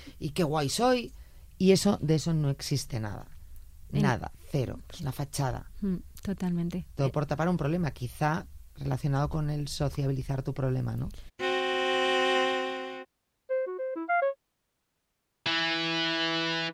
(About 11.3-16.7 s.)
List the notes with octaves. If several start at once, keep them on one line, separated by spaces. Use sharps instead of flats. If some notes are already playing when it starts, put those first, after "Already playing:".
C4 F#4
C5
F#4
C5
E4
F5
C#5
E3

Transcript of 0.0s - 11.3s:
y, qué guay soy. Y eso, de eso no existe nada. Nada, cero. Es una fachada. Mm, totalmente. Todo eh, por tapar un problema, quizá relacionado con el sociabilizar tu problema, ¿no?